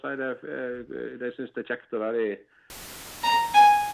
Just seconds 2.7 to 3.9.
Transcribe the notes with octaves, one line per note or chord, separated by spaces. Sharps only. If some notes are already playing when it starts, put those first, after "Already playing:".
A#5
G#5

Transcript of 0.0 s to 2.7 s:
sier det, de syns det er kjekt å være i,